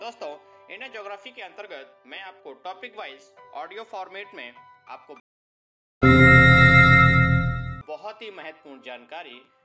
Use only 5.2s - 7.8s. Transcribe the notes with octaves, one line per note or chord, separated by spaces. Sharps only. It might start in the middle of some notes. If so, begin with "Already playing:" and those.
E1 C3 F5 E6 A#6